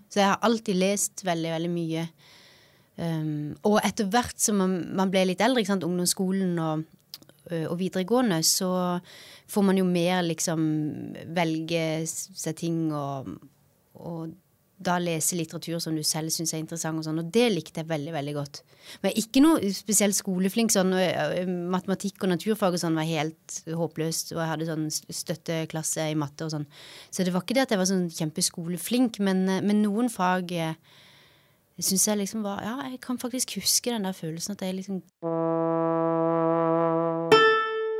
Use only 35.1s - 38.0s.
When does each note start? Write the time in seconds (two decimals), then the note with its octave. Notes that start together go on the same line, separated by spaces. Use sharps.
35.25 E3
37.32 A4